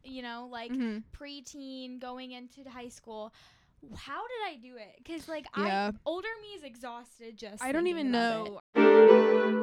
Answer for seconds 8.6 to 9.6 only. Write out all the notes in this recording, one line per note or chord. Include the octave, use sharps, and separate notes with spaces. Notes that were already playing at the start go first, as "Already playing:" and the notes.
A3 D4 G4 A4 A#4
A3 G4 B4